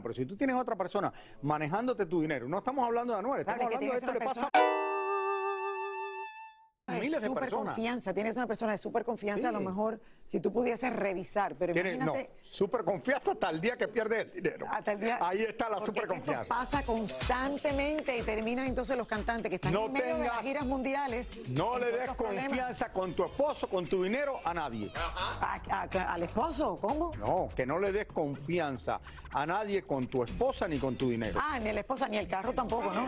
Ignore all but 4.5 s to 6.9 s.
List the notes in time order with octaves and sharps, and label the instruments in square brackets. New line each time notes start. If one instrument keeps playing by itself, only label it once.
[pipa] D#4 A#4 B4 [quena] G4 [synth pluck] F#5 [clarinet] A5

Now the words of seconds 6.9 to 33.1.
miles de personas. confianza, tienes una persona de súper confianza, a lo mejor si tú pudieses revisar, pero Tienes, no, imagínate... súper confianza hasta el día que pierdes el dinero. Hasta el día- Ahí está la súper confianza. pasa constantemente y terminan entonces los cantantes que están No en medio de las giras mundiales. No le des problemas. confianza con tu esposo, con tu dinero, a nadie. A- a- al esposo, ¿cómo? No, que no le des confianza a nadie con tu esposa ni con tu dinero. Ah, ni la esposa, ni el carro tampoco, ¿no?